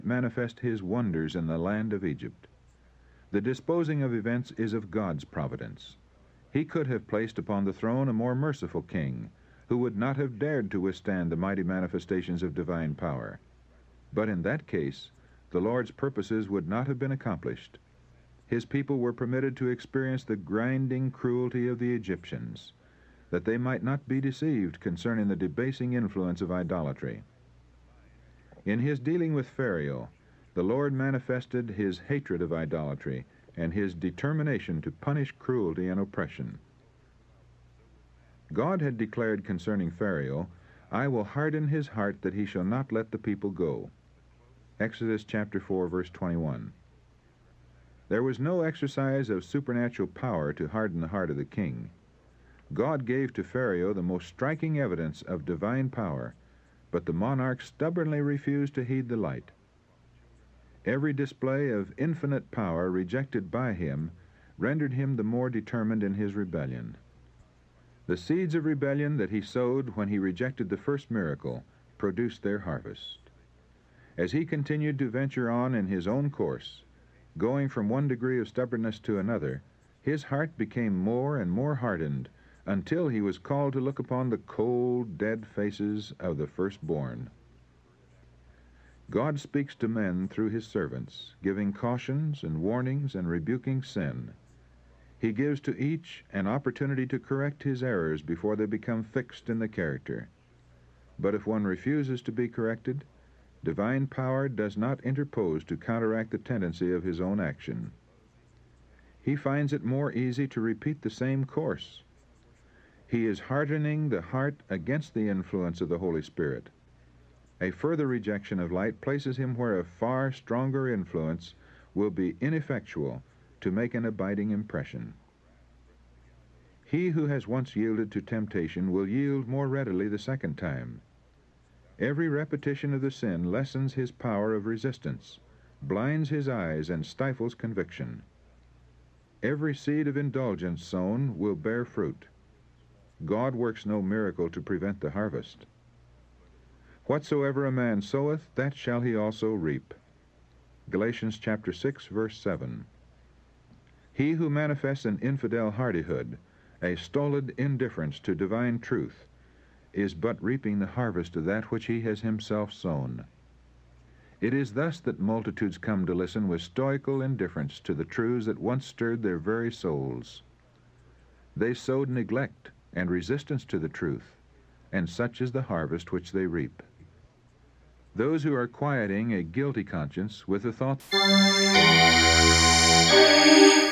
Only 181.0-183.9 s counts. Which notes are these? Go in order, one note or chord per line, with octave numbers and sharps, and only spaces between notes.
G3 A6 C7
E2 F#5 C6 A#6 D7
D4 D#4 G4 G#6 C#7